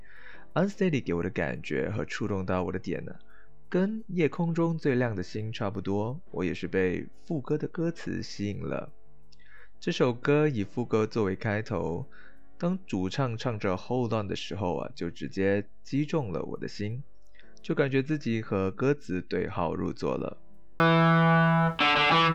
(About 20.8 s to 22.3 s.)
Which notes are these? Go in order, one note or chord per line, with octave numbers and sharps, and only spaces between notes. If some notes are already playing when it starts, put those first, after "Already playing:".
Already playing: E3
D3
D3
E3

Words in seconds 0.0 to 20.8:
Unsteady 给我的感觉和触动到我的点呢，跟夜空中最亮的星差不多。我也是被副歌的歌词吸引了。这首歌以副歌作为开头，当主唱唱着 Hold On 的时候啊，就直接击中了我的心，就感觉自己和歌词对号入座了。